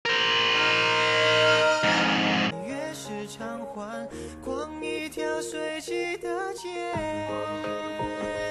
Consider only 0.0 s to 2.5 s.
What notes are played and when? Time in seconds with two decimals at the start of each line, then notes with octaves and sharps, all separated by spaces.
0.05 A#4 C5
0.55 D#4 D#5 F6
1.84 F2 G#2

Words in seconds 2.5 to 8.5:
乐是长欢。逛一条随机的街，